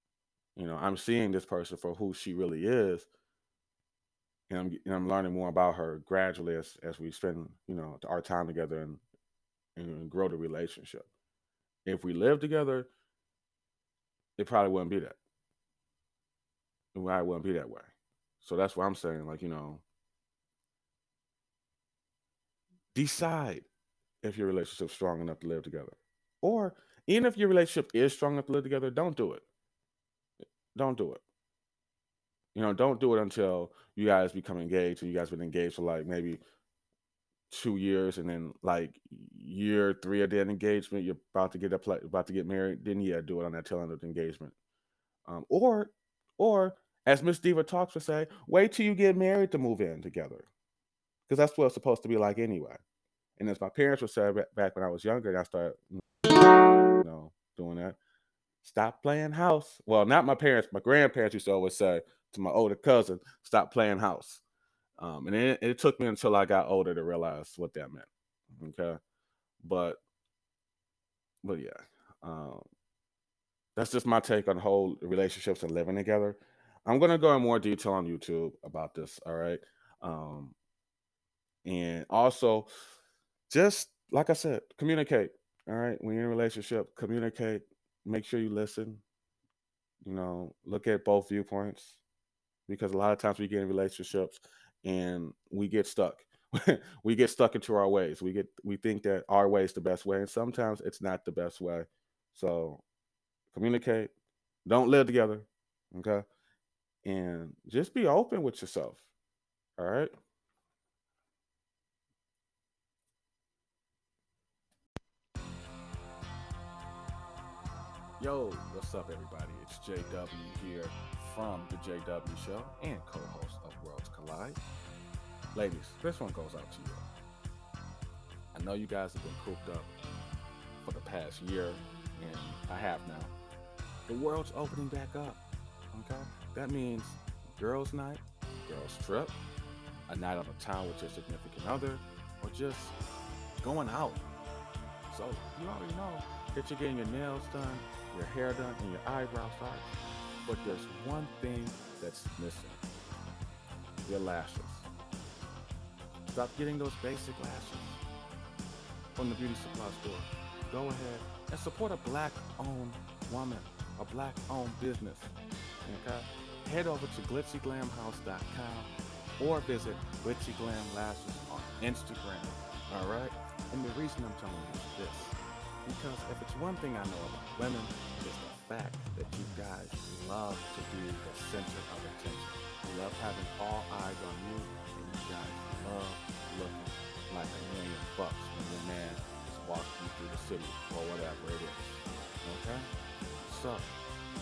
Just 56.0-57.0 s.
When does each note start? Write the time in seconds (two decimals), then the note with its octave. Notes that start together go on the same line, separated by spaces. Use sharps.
56.24 A3
56.30 D#4
56.36 F#4
56.41 F#3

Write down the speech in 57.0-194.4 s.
know, doing that, stop playing house. Well, not my parents, my grandparents used to always say to my older cousin, stop playing house. Um, and it, it took me until I got older to realize what that meant. Okay. But, but yeah, um, that's just my take on whole relationships and living together. I'm gonna go in more detail on YouTube about this. All right. Um, and also, just like I said, communicate. All right. When you're in a relationship, communicate. Make sure you listen. You know, look at both viewpoints because a lot of times we get in relationships and we get stuck. we get stuck into our ways. We get we think that our way is the best way, and sometimes it's not the best way. So communicate. Don't live together. Okay and just be open with yourself. All right. Yo, what's up, everybody? It's JW here from the JW Show and co host of Worlds Collide. Ladies, this one goes out to you. I know you guys have been cooped up for the past year and a half now. The world's opening back up. Okay? That means girls' night, girls' trip, a night on the town with your significant other, or just going out, So you already know that you're getting your nails done, your hair done, and your eyebrows done. But there's one thing that's missing your lashes. Stop getting those basic lashes from the beauty supply store. Go ahead and support a black owned woman, a black owned business. Okay? Head over to glitzyglamhouse.com or visit Glitzy Glam Lashes on Instagram. All right? And the reason I'm telling you is this because if it's one thing I know about women, it's the fact that you guys love to be the center of attention. You love having all eyes on you, and you guys love looking like a million bucks when your man is walking you through the city or whatever it is. Okay? So,